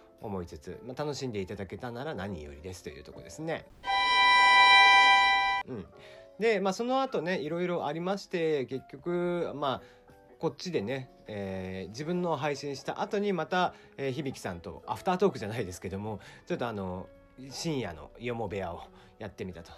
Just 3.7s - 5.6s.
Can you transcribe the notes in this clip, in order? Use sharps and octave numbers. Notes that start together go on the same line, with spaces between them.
G5 B5